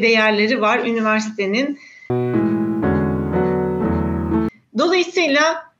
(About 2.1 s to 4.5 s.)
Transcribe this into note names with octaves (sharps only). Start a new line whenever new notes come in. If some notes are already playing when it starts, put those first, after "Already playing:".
Already playing: B2 F#4
A2 E3 G#3
E2 D3 G#3 C#4 F#4
D3 F#3 B3 D4 F#4
E2 D3 F#3 A3
E3 A3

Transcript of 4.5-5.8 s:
Dolayısıyla